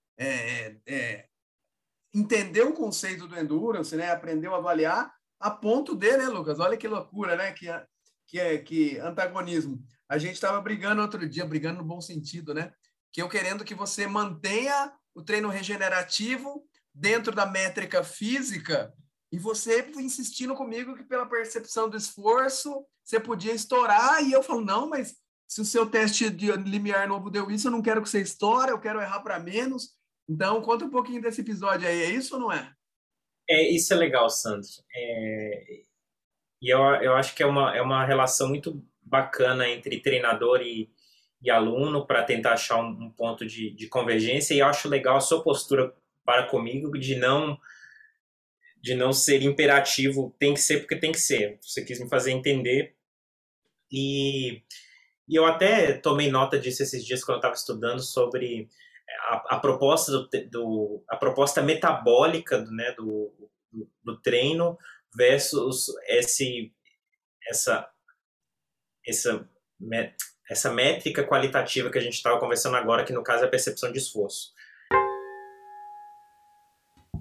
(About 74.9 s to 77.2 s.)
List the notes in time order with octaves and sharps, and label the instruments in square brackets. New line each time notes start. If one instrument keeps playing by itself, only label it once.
[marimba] G4 [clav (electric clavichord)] A#4 C5 [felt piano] G#5 A6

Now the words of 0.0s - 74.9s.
é, é, é entendeu o conceito do endurance, né, aprendeu a avaliar a ponto de, né, Lucas? Olha que loucura, né, que que é que antagonismo. A gente estava brigando outro dia, brigando no bom sentido, né? que eu querendo que você mantenha o treino regenerativo dentro da métrica física e você insistindo comigo que pela percepção do esforço você podia estourar e eu falo não, mas se o seu teste de limiar novo deu isso, eu não quero que você estoure, eu quero errar para menos. Então, conta um pouquinho desse episódio aí, é isso ou não é? É, isso é legal, Sandro. É, e eu, eu acho que é uma, é uma relação muito bacana entre treinador e, e aluno para tentar achar um, um ponto de, de, convergência e eu acho legal a sua postura para comigo de não de não ser imperativo tem que ser porque tem que ser você quis me fazer entender e, e eu até tomei nota disso esses dias quando eu estava estudando sobre a, a proposta do, do, a proposta metabólica do, né, do, do, do treino versus esse essa essa essa métrica qualitativa que a gente estava conversando agora, que no caso é a percepção de esforço.